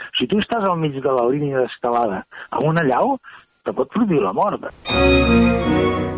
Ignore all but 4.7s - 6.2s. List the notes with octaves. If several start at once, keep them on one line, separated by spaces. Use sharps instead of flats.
C#2 B2 F#3 C#4 D#6
A#2 F3 A#3
F#2 D#3 F#3 B3 C#6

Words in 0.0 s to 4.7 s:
Si tu estàs al mig de la línia d'escalada amb un allau, te pot produir la mort.